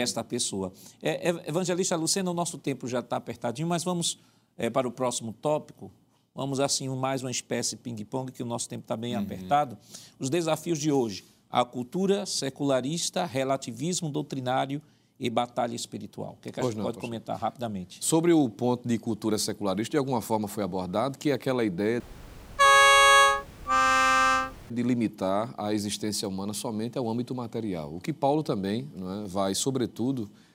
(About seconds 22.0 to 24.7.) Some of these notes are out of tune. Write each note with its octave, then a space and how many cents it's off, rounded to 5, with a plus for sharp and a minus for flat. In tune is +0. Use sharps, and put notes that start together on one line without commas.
G#4 +0 C#5 +0
C4 +0 D6 +20